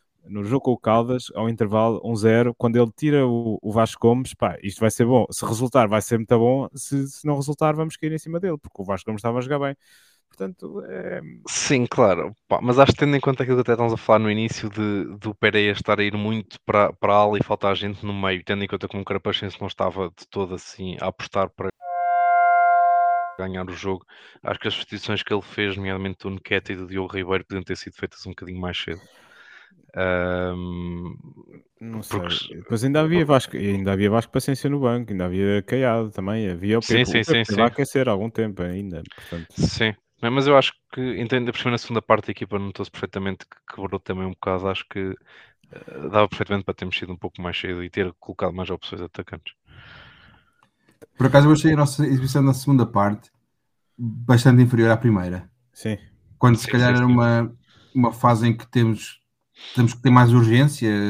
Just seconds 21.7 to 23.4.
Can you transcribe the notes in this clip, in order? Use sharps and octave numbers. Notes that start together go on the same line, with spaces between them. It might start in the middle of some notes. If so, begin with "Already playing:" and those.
C5 F5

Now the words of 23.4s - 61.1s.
ganhar o jogo, acho que as substituições que ele fez, nomeadamente do Nequete e do Diogo Ribeiro, podiam ter sido feitas um bocadinho mais cedo. Um, não sei. Porque... Depois ainda havia Vasco, ainda havia Vasco Paciência no banco, ainda havia Caiado também, havia o Pepe, sim, sim, sim, sim. aquecer algum tempo ainda. Portanto... Sim, mas eu acho que, entendo, por na segunda parte da equipa notou-se perfeitamente que quebrou também um bocado, acho que uh, dava perfeitamente para ter mexido um pouco mais cedo e ter colocado mais opções atacantes. Por acaso eu achei a nossa exibição na segunda parte bastante inferior à primeira. Sim. Quando se calhar era uma, uma fase em que temos temos que ter mais urgência,